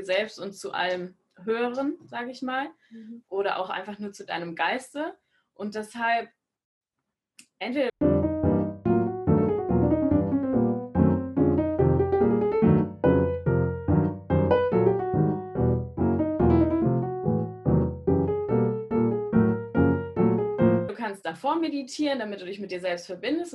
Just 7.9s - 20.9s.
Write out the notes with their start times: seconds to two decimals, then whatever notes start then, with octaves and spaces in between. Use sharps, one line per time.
8.01 F2 D3 G3 D4
8.23 D#4
8.43 G2 E3 G3 A#3
8.85 A2 F#3 A#3 F4
9.06 F#4
9.27 G2 D#3 F#3 A3 A4
9.38 A4
9.48 G#4
9.58 F#4
9.69 E2 B2 F#3 A#3 F4
9.82 D4
9.91 D#4
10.02 C#4
10.11 G2 E3 G3 D4
10.21 D4
10.32 C#4
10.43 C4
10.53 A#2 G3 A#3 B3
10.95 F#2 D#3 F#3 A3 C4
11.37 F2 D3 F3 G#3 C#4
11.58 D#4
11.79 F2 C3 D#3 G4
11.99 G4
12.12 G4
12.20 A#2 G3 A#3 G#4
12.30 G#4
12.41 G#4
12.52 A4
12.62 G2 D#3 F#3 A3
13.04 F2 C#3 F#3 B4
13.46 F2 C3 F3 A#4
13.88 G2 D#3 F#3
14.30 F#2 D#3 G3 C5
14.51 B4
14.72 A#2 F#3 A#3 A4
14.86 G4
14.99 F#4
15.13 G#2 D#3 G3
15.55 E2 B2 G3
15.97 F#2 C#3 F#3 A#3 E4
16.19 D#4
16.39 E2 B2 F#3 A#3 F4
16.50 E4
16.60 D#4
16.70 E4
16.81 C3 F3 A3 F4
17.02 F#4
17.23 A2 E3 G#3
17.65 E2 C3 D#3 F#3 A3
18.07 F#2 C#3 E3 G4
18.28 G#4
18.48 B2 G3 A#3 A4
18.91 A#2 G3 A#3 A4
19.11 G#4
19.33 A2 F#3 A3 A#4
19.74 F#2 C#3 F3 A#3 A#4
20.16 A#2 F#3 A3 A4
20.38 G#4
20.58 A2 F3 A#3 C5